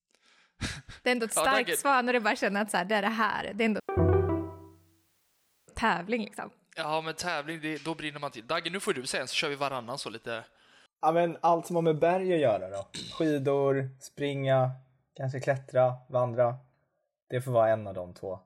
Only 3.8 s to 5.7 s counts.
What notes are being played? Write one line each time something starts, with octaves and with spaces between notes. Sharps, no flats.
G4
F#2 E3 F#4
F#4
G4
E4